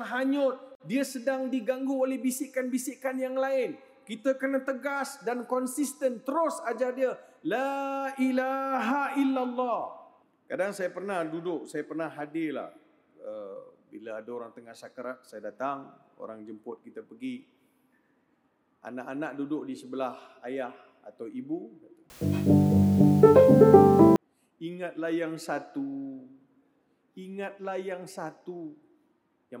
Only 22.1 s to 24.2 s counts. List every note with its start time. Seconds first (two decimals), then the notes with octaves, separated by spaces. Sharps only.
22.21 G1
22.46 G2 D3
22.71 G1
22.98 G2 D3
23.23 G2 A4
23.36 C5
23.48 D3 A3 C4
23.61 A4
23.73 G2 G4
23.98 D3 A3 E4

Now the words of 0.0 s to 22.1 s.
hanyut dia sedang diganggu oleh bisikan-bisikan yang lain. Kita kena tegas dan konsisten terus ajar dia la ilaha illallah. Kadang saya pernah duduk, saya pernah hadirlah uh, bila ada orang tengah sakarat, saya datang, orang jemput kita pergi. Anak-anak duduk di sebelah ayah atau ibu.